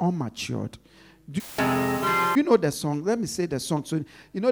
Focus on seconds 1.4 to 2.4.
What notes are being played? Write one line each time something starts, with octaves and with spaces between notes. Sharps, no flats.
F2 C3 G#3
F3 G3 C6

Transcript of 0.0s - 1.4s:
unmatured. Do